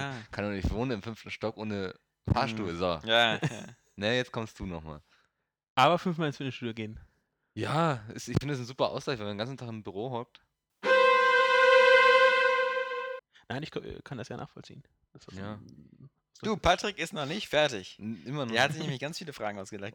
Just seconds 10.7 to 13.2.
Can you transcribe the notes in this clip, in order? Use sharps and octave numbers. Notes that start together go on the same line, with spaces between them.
B4 C5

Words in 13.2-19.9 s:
Nein, ich äh, kann das ja nachvollziehen. Das ist Ja. ein- Du, Patrick ist noch nicht fertig. N- Immer noch. Der hat sich nämlich ganz viele Fragen ausgedacht.